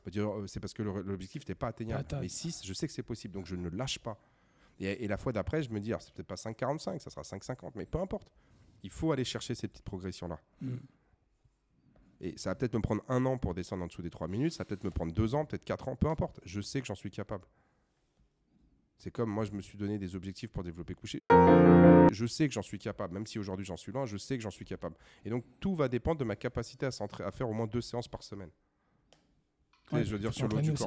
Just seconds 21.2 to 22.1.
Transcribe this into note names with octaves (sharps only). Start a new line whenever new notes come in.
F2 A#4
D3 F3
F2
D3 F3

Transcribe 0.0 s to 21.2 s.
euh, c'est parce que l'objectif n'était pas atteignable. Mais 6, je sais que c'est possible, donc je ne lâche pas. Et, et la fois d'après, je me dis, alors, c'est peut-être pas 5,45, ça sera 5,50, mais peu importe. Il faut aller chercher ces petites progressions-là. mhm. Et ça va peut-être me prendre un an pour descendre en dessous des 3 minutes, ça va peut-être me prendre 2 ans, peut-être 4 ans, peu importe. Je sais que j'en suis capable. C'est comme moi, je me suis donné des objectifs pour développer coucher.